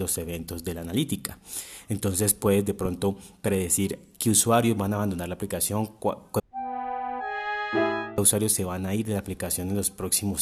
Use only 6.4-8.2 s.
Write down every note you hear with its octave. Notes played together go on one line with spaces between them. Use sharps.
B3 G5
G#4 D#5 G#5
A2 E4 G4 E5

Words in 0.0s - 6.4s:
los eventos de la analítica. Entonces puedes de pronto predecir qué usuarios van a abandonar la aplicación, qué